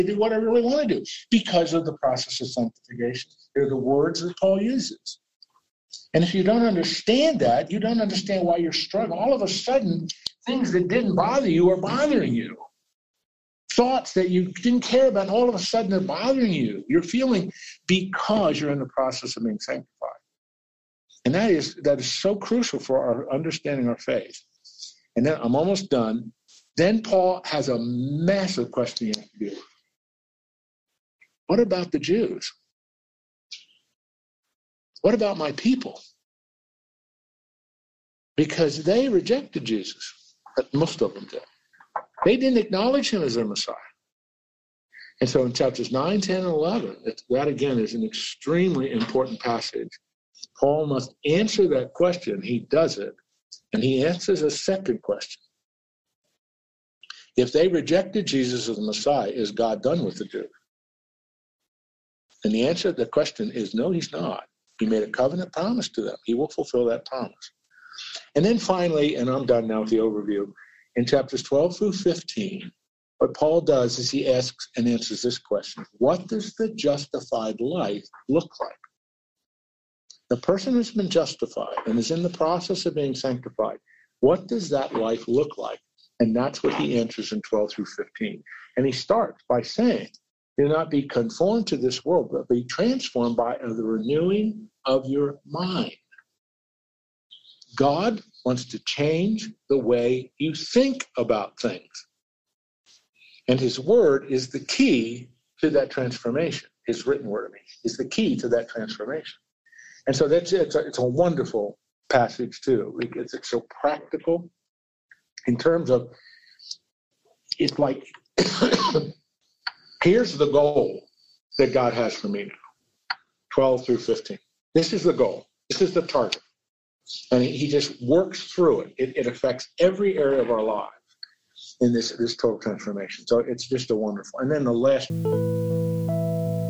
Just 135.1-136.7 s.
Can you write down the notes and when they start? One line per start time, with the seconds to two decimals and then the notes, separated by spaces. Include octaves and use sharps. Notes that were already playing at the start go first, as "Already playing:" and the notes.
Already playing: A2 E3
135.25 A4
135.32 A2 B4
135.71 E3
136.08 E3 E5
136.46 A2